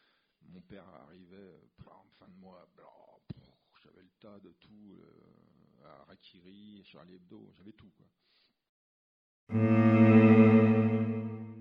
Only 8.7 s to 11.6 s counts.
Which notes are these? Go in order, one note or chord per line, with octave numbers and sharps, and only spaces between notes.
A2 A#3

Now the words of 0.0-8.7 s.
mon père arrivait, en fin de mois, j'avais le tas de tout, à Rakiri, Charlie Hebdo, j'avais tout quoi.